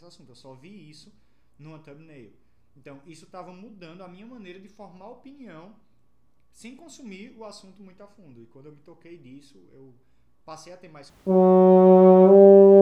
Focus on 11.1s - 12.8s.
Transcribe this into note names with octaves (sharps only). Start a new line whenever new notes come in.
F#3
G3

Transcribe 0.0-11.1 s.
assunto, eu só vi isso numa thumbnail. Então, isso estava mudando a minha maneira de formar opinião sem consumir o assunto muito a fundo. E quando eu me toquei disso, eu passei a ter mais